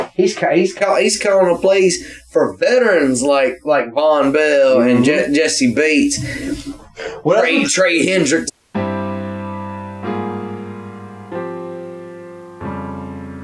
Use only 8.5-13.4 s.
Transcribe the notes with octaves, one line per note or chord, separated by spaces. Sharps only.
G2 G3 C4 E4 G4
G#2 G3 A#3 F4 G#4
F3 C4 G4
F2 C#3 G3